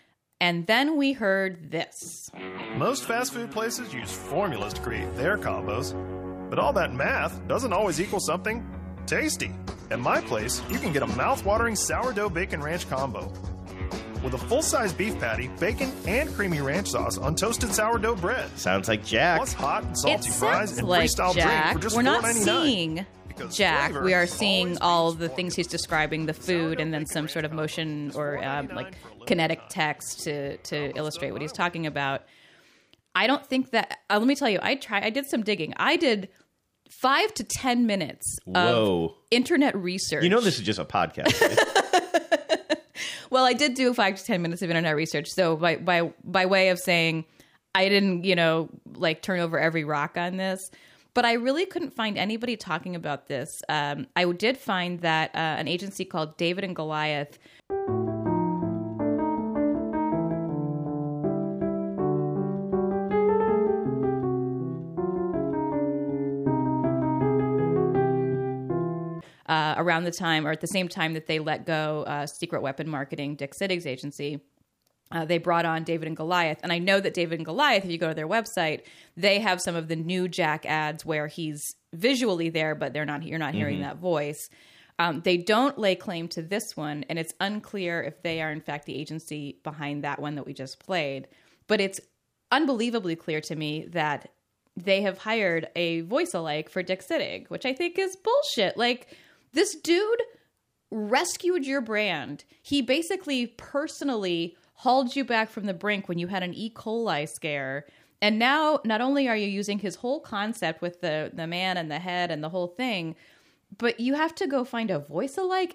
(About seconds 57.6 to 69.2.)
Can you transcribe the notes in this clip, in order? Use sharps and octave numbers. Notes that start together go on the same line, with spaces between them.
G4
A2 F#4
E4
F3 D#4
A2 E4
A3 D4
D#4
A3
D4
A3 E4
D#4
E3 E4
E4
D3
D3
G3 E4
G3 E4
D3 F#4
G3
G3 F#4
G4
G3 G#4
A4
A4
A3 G#4
G4
C3 G#4
G4
C3 F#4
E3
F#3 F4
F4
C#3 E4
D#4
C#3 D4
C#3
C3 D#4
D#4
C3 E4
D#4
C3 G#4
G#4
E3 G#4
F#4
C3 G4
C3
E3 F4